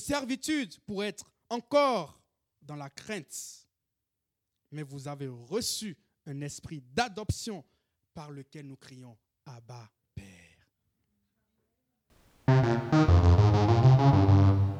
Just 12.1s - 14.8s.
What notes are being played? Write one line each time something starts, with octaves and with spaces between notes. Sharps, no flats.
C3
A#2
D#3
F2
F2
G#2
G#2
A#2
C3
C#3
G2
G2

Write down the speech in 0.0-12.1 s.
servitude pour être encore dans la crainte, mais vous avez reçu un esprit d'adoption par lequel nous crions Abba, Père.